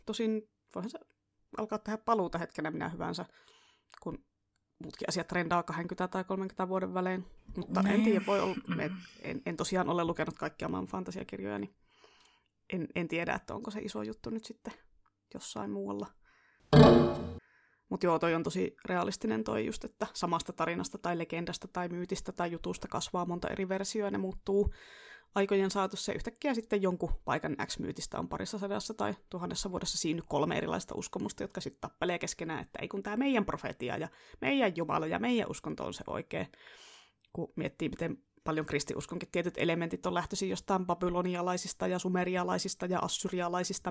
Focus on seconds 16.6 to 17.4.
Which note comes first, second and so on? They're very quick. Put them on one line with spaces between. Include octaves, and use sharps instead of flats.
D3 A#3 A3 C#4 A#2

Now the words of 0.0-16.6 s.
Tosin voihan se alkaa tehdä paluuta hetkenä minä hyvänsä, kun muutkin asiat trendaa 20 tai 30 vuoden välein. Mutta en tiedä, voi olla, en, en tosiaan ole lukenut kaikkia maailman fantasiakirjoja, niin en, en tiedä, että onko se iso juttu nyt sitten jossain muualla.